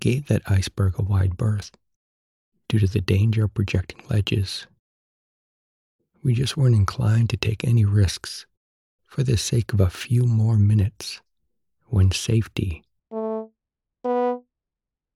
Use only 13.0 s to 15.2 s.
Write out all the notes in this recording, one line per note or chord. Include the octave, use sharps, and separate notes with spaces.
A3
B3